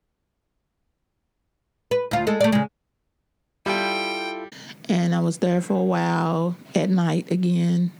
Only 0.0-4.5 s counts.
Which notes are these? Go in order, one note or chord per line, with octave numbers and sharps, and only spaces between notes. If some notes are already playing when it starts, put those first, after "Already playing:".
B4
D2 F4
G#3 A4
A3 D5
C#3 G#3
G3 E4 F4 A4 G5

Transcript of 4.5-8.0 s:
And I was there for a while at night again.